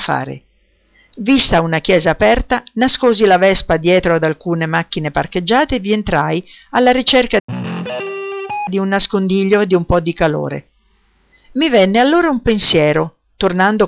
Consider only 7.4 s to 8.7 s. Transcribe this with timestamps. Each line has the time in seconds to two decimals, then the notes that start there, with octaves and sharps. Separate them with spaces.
7.49 B2 F#3
7.64 F3 A3
7.86 B4 D#5
8.00 G4
8.50 G#5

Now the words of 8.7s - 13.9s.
di un nascondiglio e di un po' di calore. Mi venne allora un pensiero, tornando